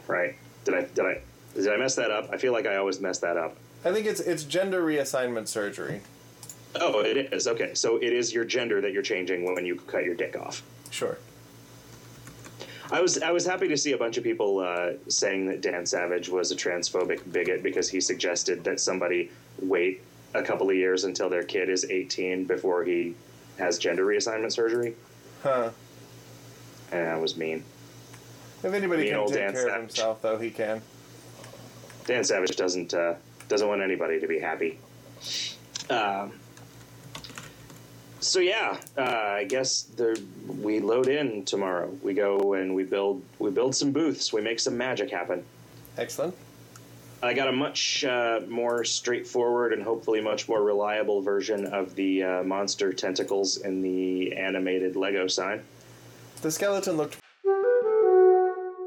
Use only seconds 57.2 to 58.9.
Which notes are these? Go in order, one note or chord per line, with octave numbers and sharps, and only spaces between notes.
G4
B4
A4
F#4